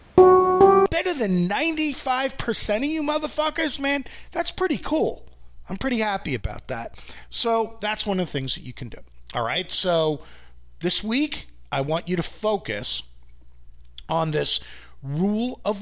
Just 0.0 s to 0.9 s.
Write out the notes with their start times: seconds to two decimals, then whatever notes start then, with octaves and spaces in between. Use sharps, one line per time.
0.18 F#4
0.61 G4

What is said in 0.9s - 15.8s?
better than 95% of you motherfuckers, man. That's pretty cool. I'm pretty happy about that. So that's one of the things that you can do. All right. So this week, I want you to focus on this rule of